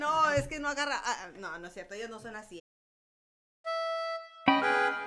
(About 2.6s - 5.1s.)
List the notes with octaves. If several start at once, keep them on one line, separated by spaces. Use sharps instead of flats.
E5
C#4 D#5 G5 B5
G#4 B4 G5 F6